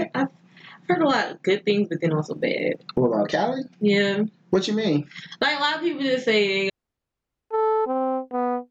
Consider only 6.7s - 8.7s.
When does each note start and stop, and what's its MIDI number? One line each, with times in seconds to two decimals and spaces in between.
7.52 7.84 69
7.87 8.19 60
8.32 8.57 59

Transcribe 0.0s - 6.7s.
had, I've heard a lot of good things, but then also bad. What about Cali? Yeah, What you mean? Like a lot of people just say they